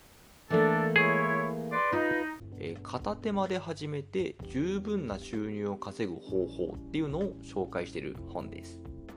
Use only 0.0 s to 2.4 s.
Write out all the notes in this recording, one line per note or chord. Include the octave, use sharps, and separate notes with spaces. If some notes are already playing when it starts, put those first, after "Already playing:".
E3 A3 A#3 D4 A4 D5
G#3 E4 G#4 C#5
B4 D5 C6
D#4 F4 B4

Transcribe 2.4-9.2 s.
え片手間で始めて十分な収入を稼ぐ方法っていうのを紹介している本です。